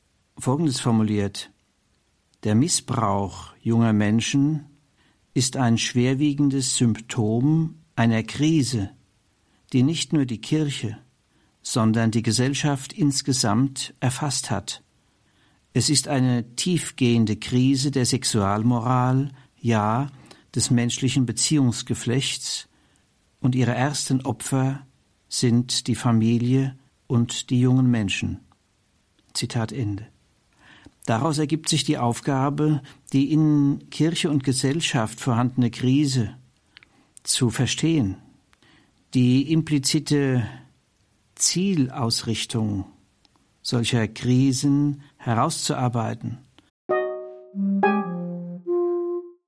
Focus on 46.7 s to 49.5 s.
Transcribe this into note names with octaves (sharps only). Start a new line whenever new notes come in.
F#4 D#5
G3
G#3 G4 G#4 G#5
F3
F4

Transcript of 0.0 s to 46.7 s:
Folgendes formuliert Der Missbrauch junger Menschen ist ein schwerwiegendes Symptom einer Krise, die nicht nur die Kirche, sondern die Gesellschaft insgesamt erfasst hat es ist eine tiefgehende Krise der Sexualmoral, ja, des menschlichen Beziehungsgeflechts, und ihre ersten Opfer sind die Familie und die jungen Menschen. Zitat Ende. Daraus ergibt sich die Aufgabe, die in Kirche und Gesellschaft vorhandene Krise zu verstehen, die implizite Zielausrichtung solcher Krisen herauszuarbeiten